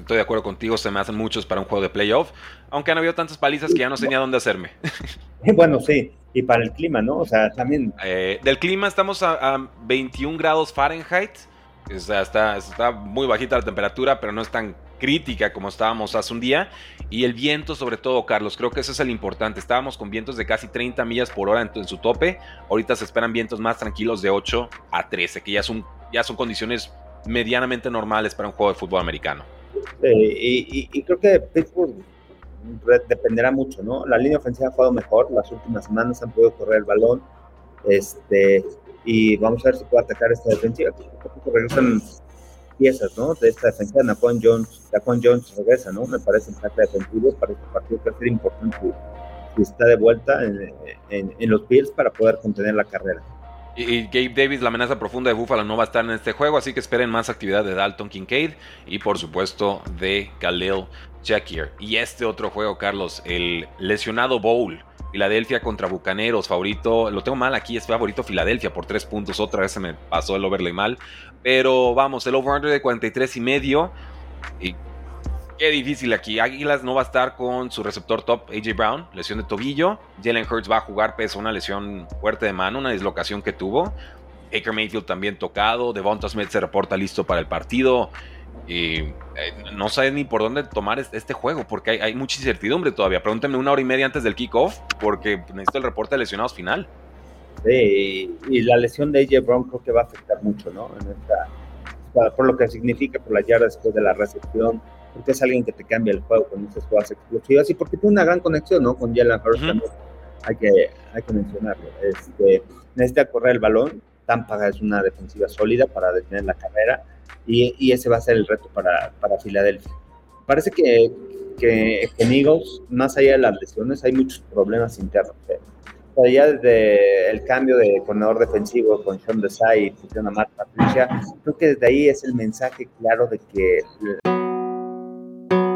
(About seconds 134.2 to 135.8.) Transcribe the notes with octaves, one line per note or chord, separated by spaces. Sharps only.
F#3 B3
F#3 B3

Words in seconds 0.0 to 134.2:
Estoy de acuerdo contigo, se me hacen muchos para un juego de playoff. Aunque han habido tantas palizas que ya no sé ni a dónde hacerme. Bueno, sí. Y para el clima, ¿no? O sea, también. Eh, del clima estamos a, 21 grados Fahrenheit. O sea, está, está muy bajita la temperatura, pero no es tan crítica como estábamos hace un día. Y el viento, sobre todo, Carlos, creo que eso es el importante. Estábamos con vientos de casi 30 millas por hora en, su tope. Ahorita se esperan vientos más tranquilos de 8 a 13, que ya son, ya son condiciones medianamente normales para un juego de fútbol americano. y, creo que Pittsburgh dependerá mucho, ¿no? La línea ofensiva ha jugado mejor, las últimas semanas han podido correr el balón, este, y vamos a ver si puede atacar esta defensiva. Regresan piezas, ¿no? De esta defensa, Naquan Jones, Naquan Jones regresa, ¿no? Me parece en parte defensivo para este partido que va a ser importante si está de vuelta en, en, los Bills para poder contener la carrera. Y, Gabe Davis, la amenaza profunda de Buffalo, no va a estar en este juego, así que esperen más actividad de Dalton Kincaid y por supuesto de Khalil Shakir. Y este otro juego, Carlos, el lesionado Bowl. Filadelfia contra Bucaneros, favorito, lo tengo mal aquí, es favorito Filadelfia por tres puntos, otra vez se me pasó el overlay mal, pero vamos, el over-under de 43 y medio, y qué difícil aquí, Águilas no va a estar con su receptor top, AJ Brown, lesión de tobillo, Jalen Hurts va a jugar pese una lesión fuerte de mano, una dislocación que tuvo, Baker Mayfield también tocado, Devonta Smith se reporta listo para el partido, eh, no sé ni por dónde tomar este juego, porque hay, mucha incertidumbre todavía. Pregúntenme una hora y media antes del kickoff, porque necesito el reporte de lesionados final. Sí, y la lesión de AJ Brown creo que va a afectar mucho, ¿no? En esta, por lo que significa por la yarda después de la recepción, porque es alguien que te cambia el juego con esas jugadas explosivas y porque tiene una gran conexión, ¿no? Con Jalen Hurts también hay que, hay que mencionarlo. Este, necesita correr el balón, Tampa es una defensiva sólida para detener la carrera y, y ese va a ser el reto para, para Filadelfia. Parece que, que en Eagles, más allá de las lesiones, hay muchos problemas internos. ¿eh? ya desde el cambio de coordinador defensivo con Sean Desai y fusión a Matt Patricia, creo que desde ahí es el mensaje claro de que